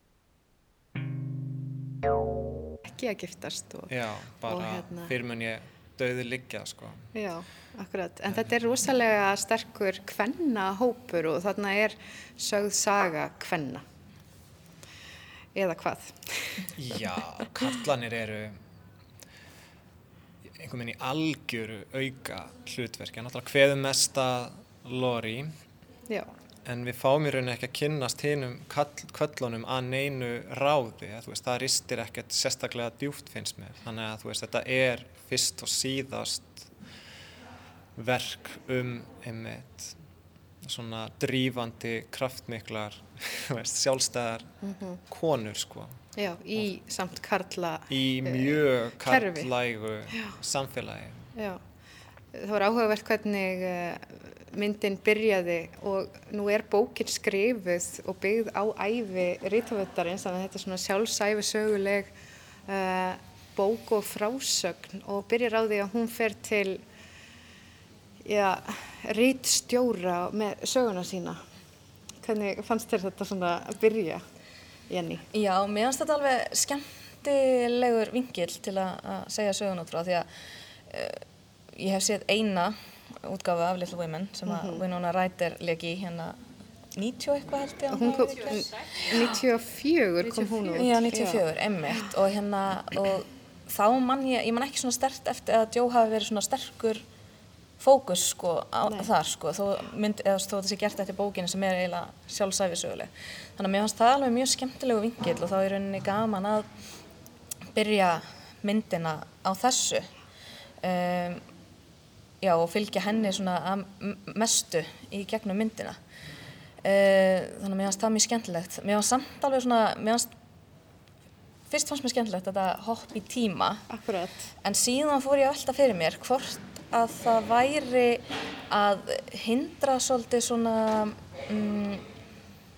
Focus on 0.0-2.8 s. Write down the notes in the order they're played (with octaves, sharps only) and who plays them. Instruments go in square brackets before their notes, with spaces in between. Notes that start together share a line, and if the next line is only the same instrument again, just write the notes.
[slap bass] C3 D#3
[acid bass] D#2 [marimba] A4 C#5 F5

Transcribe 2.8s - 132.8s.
ekki að giftast og, já, bara og hérna- fyrir mun ég döði liggja sko. já, akkurat, en þetta er rosalega sterkur kvenna hópur og þarna er sögð saga kvenna. Eða hvað? Já, kallanir eru einhvern veginn í algjöru auka hlutverki, hann alltaf hveðum mesta Lori já, En við fáum í rauninni ekki að kynnast hinum kvöllunum að neinu ráði, það ristir ekkert sérstaklega djúft finnst mér. Þannig að veist, þetta er fyrst og síðast verk um einmitt svona drífandi, kraftmiklar, þú veist, sjálfstæðar konur sko Já, í samt karla í mjög kerfi. karlægu samfélagi. Já, það var áhugavert hvernig eh, myndin byrjaði og nú er bókin skrifuð og byggð á æfi rítavöldarins, þannig að þetta er svona sjálfsæfi söguleg uh, bók og frásögn og byrjar á því að hún fer til já, rítstjóra með söguna sína. Hvernig fannst þér þetta svona að byrja, Jenny? Já, mér finnst þetta alveg skemmtilegur vingil til að að segja sögun út frá því að uh, ég hef séð eina útgáfa af Little Women sem að Winona Ryder leki í hérna 90 eitthvað held ég að Hún verið. 94 kom hún út. Já, 94, emmitt og hérna og þá mann ég, ég man ekki svona stert eftir að Joe hafi verið svona sterkur fókus sko á, þar sko þó, mynd, eða, þó þetta sé gert eftir bókinu sem er eiginlega sjálfsæfisöguleg þannig að mér fannst það alveg mjög skemmtilegu vingill og þá er rauninni gaman að byrja myndina á þessu. Um, já og fylgja henni svona mestu í gegnum myndina. Uh, þannig að mér fannst það mjög skemmtilegt. Mér fannst samt alveg svona mér fannst fyrst fannst mér skemmtilegt þetta hopp í tíma Akkurat. en síðan fór ég velta fyrir mér hvort að það væri að hindra svolítið svona mm,